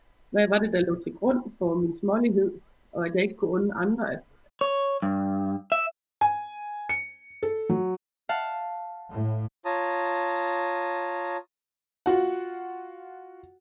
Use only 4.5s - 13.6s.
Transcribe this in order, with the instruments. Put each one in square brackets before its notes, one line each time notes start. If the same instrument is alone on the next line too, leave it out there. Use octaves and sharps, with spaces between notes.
[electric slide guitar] C#5
G2
E5
[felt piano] G#5
C#7
A4
F#3
[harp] F5 F#5 A5
[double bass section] A2
[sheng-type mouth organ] F4 C#5 A5 A#5 D#6
[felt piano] F4 F#4 F#5